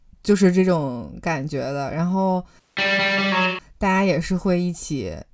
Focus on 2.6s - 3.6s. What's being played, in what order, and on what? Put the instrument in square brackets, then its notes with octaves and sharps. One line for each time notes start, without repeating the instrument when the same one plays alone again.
[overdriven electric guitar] G3
G3
G3
F#3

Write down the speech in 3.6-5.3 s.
大家也是会一起。